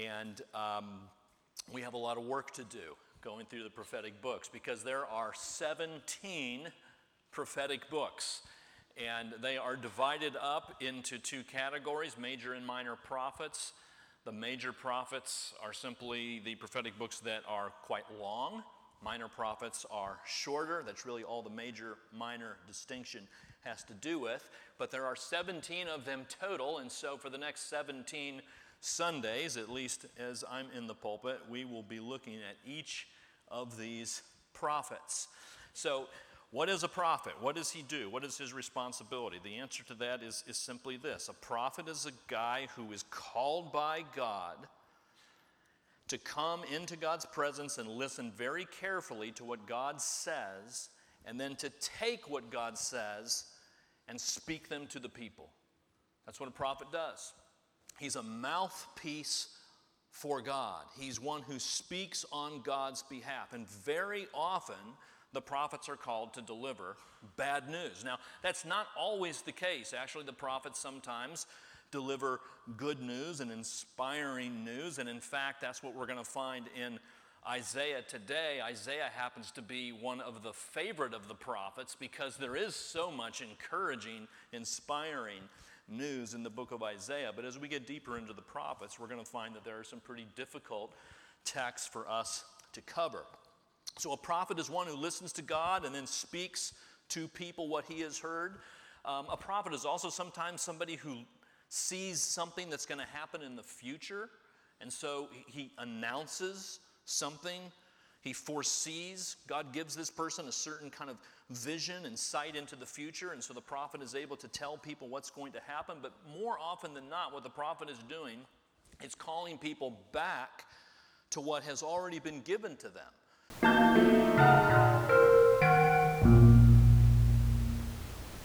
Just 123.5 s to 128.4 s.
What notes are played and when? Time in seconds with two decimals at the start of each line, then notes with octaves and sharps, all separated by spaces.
123.63 E3 A#3 D#4 A5 G6
123.95 F3 A3
124.37 C#3 F#5 A5 F6
124.70 A#2
125.09 A#4 C5 E6
125.62 D#3 F#5 D7
126.22 A1 E2 A#2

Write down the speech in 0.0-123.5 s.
And um, we have a lot of work to do going through the prophetic books because there are 17 prophetic books. And they are divided up into two categories major and minor prophets. The major prophets are simply the prophetic books that are quite long. Minor prophets are shorter. That's really all the major minor distinction has to do with. But there are 17 of them total. And so for the next 17 Sundays, at least as I'm in the pulpit, we will be looking at each of these prophets. So what is a prophet? What does he do? What is his responsibility? The answer to that is, is simply this a prophet is a guy who is called by God to come into God's presence and listen very carefully to what God says, and then to take what God says and speak them to the people. That's what a prophet does. He's a mouthpiece for God, he's one who speaks on God's behalf. And very often, the prophets are called to deliver bad news. Now, that's not always the case. Actually, the prophets sometimes deliver good news and inspiring news. And in fact, that's what we're going to find in Isaiah today. Isaiah happens to be one of the favorite of the prophets because there is so much encouraging, inspiring news in the book of Isaiah. But as we get deeper into the prophets, we're going to find that there are some pretty difficult texts for us to cover. So, a prophet is one who listens to God and then speaks to people what he has heard. Um, a prophet is also sometimes somebody who sees something that's going to happen in the future, and so he announces something. He foresees, God gives this person a certain kind of vision and sight into the future, and so the prophet is able to tell people what's going to happen. But more often than not, what the prophet is doing is calling people back to what has already been given to them